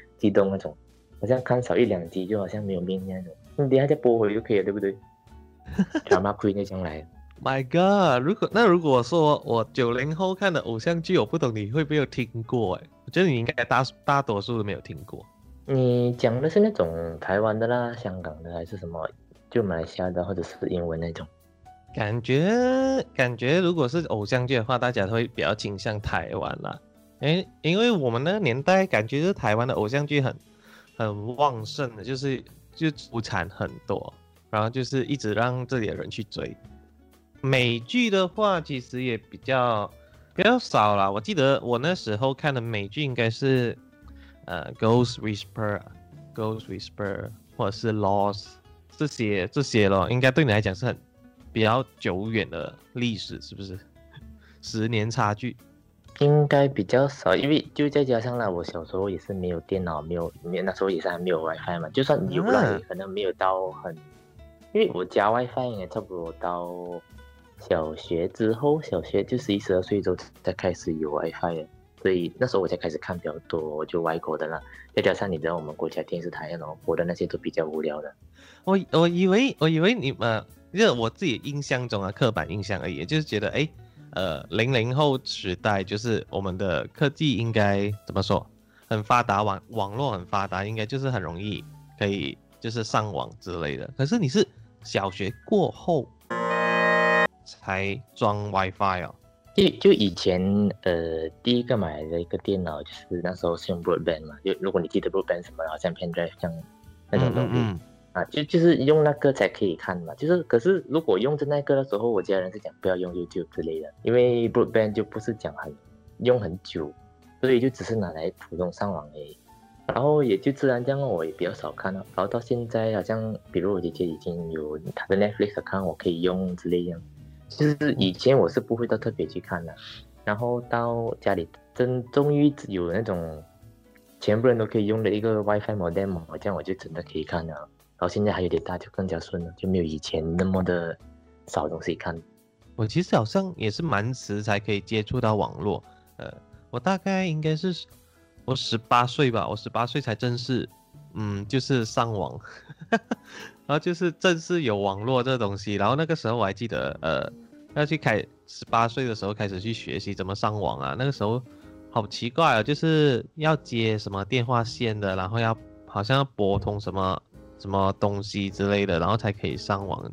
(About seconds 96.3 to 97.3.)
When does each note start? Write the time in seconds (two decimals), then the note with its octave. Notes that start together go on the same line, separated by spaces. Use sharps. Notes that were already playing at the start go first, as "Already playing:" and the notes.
Already playing: A#2 F3
96.51 D#5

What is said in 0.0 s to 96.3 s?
激动那种，好像看少一两集就好像没有命那种。你等下再播回就可以了，对不对？Drama Queen 就将来。My God！如果那如果说我九零后看的偶像剧，我不懂你会不会有听过？哎，我觉得你应该大大多数都没有听过。你讲的是那种台湾的啦、香港的还是什么？就马来西亚的或者是英文那种？感觉感觉，如果是偶像剧的话，大家都会比较倾向台湾啦。诶，因为我们那个年代，感觉是台湾的偶像剧很很旺盛的，就是就出产很多，然后就是一直让这里的人去追。美剧的话，其实也比较比较少啦。我记得我那时候看的美剧应该是 呃《Ghost Whisper》《Ghost Whisper》或者是《Lost》这些这些咯，应该对你来讲是很。比较久远的历史是不是？十年差距，应该比较少，因为就再加上了，我小时候也是没有电脑，没有没那时候也是还没有 WiFi 嘛，就算有了，可能没有到很，因为我家 WiFi 也差不多到 小学之后，小学就十一十二岁之后才开始有 WiFi 的。所以那时候我才开始看比较多，就外国的啦。再加上你知道我们国家电视台那种播的那些都比较无聊的。我我以为我以为你们，就是我自己印象中啊，刻板印象而已，就是觉得哎，呃，零零后时代就是我们的科技应该怎么说，很发达，网网络很发达，应该就是很容易可以就是上网之类的。可是你是小学过后